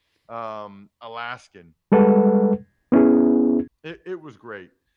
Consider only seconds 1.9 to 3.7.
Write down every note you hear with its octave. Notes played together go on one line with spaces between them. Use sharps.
G3 G#3 A4 B4 F#5
B3 C#4 E4 G#4